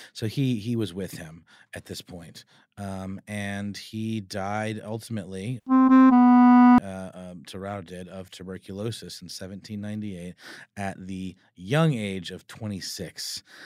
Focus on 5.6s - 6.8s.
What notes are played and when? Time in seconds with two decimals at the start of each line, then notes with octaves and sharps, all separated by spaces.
5.69 C4
5.90 C4
6.11 B3